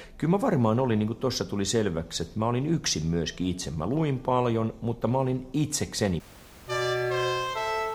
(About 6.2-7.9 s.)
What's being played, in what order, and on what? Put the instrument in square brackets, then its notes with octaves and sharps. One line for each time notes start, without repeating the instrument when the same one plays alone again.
[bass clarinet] B2 [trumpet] D5
[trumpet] C5
[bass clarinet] A4 [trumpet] E5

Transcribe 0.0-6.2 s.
kyllä mä varmaan olin, niin kuin tuossa tuli selväksi, että mä olin yksin myöskin itse. Mä luin paljon, mutta mä olin itsekseni.